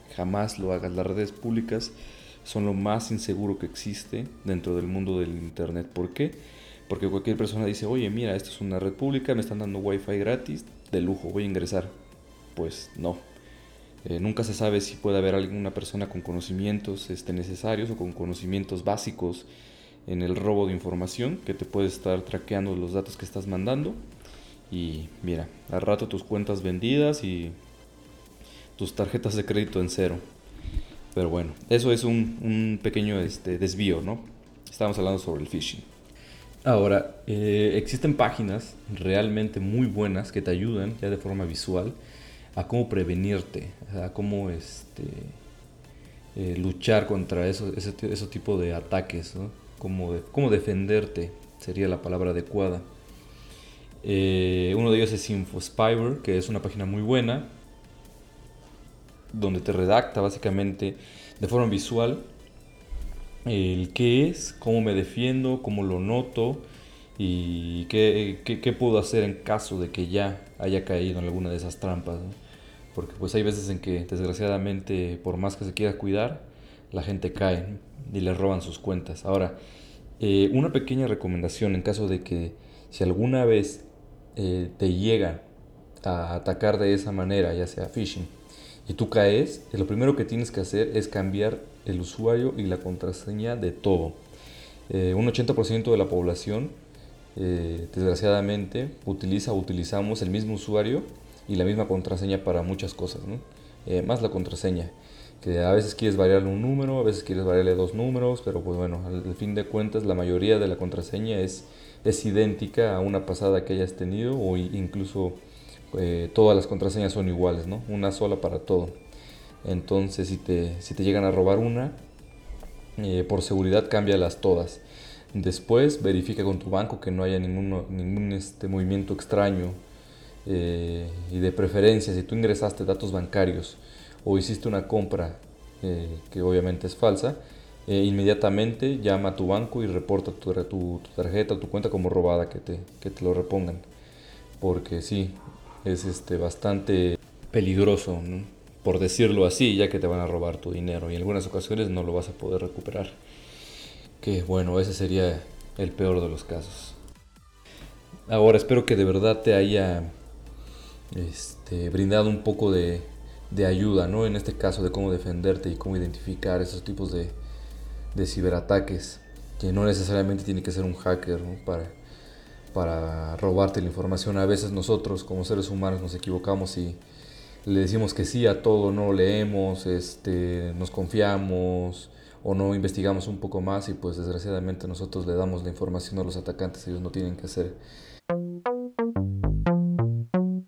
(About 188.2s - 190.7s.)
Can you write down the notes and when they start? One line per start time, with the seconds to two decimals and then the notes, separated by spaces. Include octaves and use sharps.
188.29 F3
188.66 B3
188.99 A#3
189.16 G2
189.44 G#1
189.66 F3
189.99 A#2
190.34 F#3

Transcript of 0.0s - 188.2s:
jamás lo hagas. Las redes públicas son lo más inseguro que existe dentro del mundo del Internet. ¿Por qué? Porque cualquier persona dice, oye, mira, esto es una red pública, me están dando wifi gratis, de lujo, voy a ingresar. Pues no. Eh, nunca se sabe si puede haber alguna persona con conocimientos este, necesarios o con conocimientos básicos en el robo de información que te puede estar traqueando los datos que estás mandando y mira, al rato tus cuentas vendidas y tus tarjetas de crédito en cero. Pero bueno, eso es un, pequeño este, desvío, ¿no? Estamos hablando sobre el phishing. Ahora, eh, existen páginas realmente muy buenas que te ayudan ya de forma visual a cómo prevenirte, a cómo este, eh, luchar contra ese, tipo de ataques, ¿no? Cómo, defenderte sería la palabra adecuada. Eh, uno de ellos es InfoSpyware, que es una página muy buena. donde te redacta básicamente de forma visual el qué es, cómo me defiendo, cómo lo noto y qué, puedo hacer en caso de que ya haya caído en alguna de esas trampas. Porque pues hay veces en que desgraciadamente por más que se quiera cuidar, la gente cae y le roban sus cuentas. Ahora, eh, una pequeña recomendación en caso de que si alguna vez eh, te llegan a atacar de esa manera, ya sea phishing, y tú caes, lo primero que tienes que hacer es cambiar el usuario y la contraseña de todo. Eh, un 80% de la población, desgraciadamente, utiliza o utilizamos el mismo usuario y la misma contraseña para muchas cosas, más la contraseña que a veces quieres variarle un número, a veces quieres variarle dos números, pero pues bueno, al fin de cuentas la mayoría de la contraseña es, es idéntica a una pasada que hayas tenido o incluso eh, todas las contraseñas son iguales, ¿no? Una sola para todo. Entonces si te, si te llegan a robar una, eh, por seguridad cámbialas todas. Después verifica con tu banco que no haya ningún, ningún este, movimiento extraño eh, y de preferencia si tú ingresaste datos bancarios o hiciste una compra eh, que obviamente es falsa, eh, inmediatamente llama a tu banco y reporta tu, tu, tarjeta o tu cuenta como robada, que te, que te lo repongan. Porque sí, es este, bastante peligroso, por decirlo así, ya que te van a robar tu dinero y en algunas ocasiones no lo vas a poder recuperar. Que bueno, ese sería el peor de los casos. Ahora espero que de verdad te haya este, brindado un poco de, de ayuda, ¿no? En este caso de cómo defenderte y cómo identificar esos tipos de, de ciberataques, que no necesariamente tiene que ser un hacker para, para robarte la información. A veces nosotros como seres humanos nos equivocamos y le decimos que sí a todo, no leemos, este, nos confiamos o no investigamos un poco más y pues desgraciadamente nosotros le damos la información a los atacantes, ellos no tienen que hacer